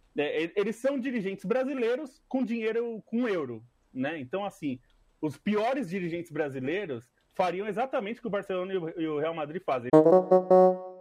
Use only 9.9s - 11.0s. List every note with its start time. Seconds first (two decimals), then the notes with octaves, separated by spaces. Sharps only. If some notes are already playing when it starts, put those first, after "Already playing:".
9.93 D#3
10.05 E3
10.12 F#3
10.31 F#3
10.50 F#3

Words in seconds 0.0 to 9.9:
É, eles são dirigentes brasileiros com dinheiro com euro, né? Então, assim, os piores dirigentes brasileiros fariam exatamente o que o Barcelona e o Real Madrid fazem.